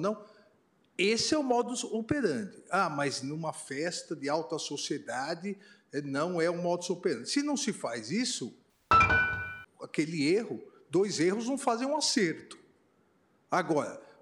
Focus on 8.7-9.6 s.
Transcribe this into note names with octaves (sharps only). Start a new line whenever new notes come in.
E6
D7
F#6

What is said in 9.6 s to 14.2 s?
aquele erro, dois erros não fazem um acerto. Agora,